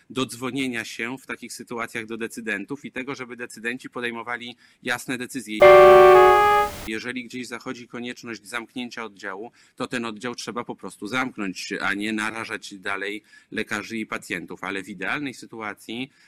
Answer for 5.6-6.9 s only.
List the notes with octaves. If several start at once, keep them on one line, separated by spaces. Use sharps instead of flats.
F#4 G4 D5 C7
G#4